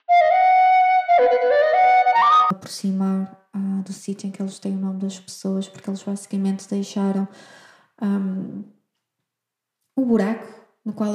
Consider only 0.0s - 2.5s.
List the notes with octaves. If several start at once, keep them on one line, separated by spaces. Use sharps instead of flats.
F5
D#5
F#5
F5
B4
B4
B4
D5
D#5
F#5
F#5
A#5
D6
D#6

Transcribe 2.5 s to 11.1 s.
aproximar uh, do sítio em que eles têm o nome das pessoas, porque eles basicamente deixaram um, o buraco no qual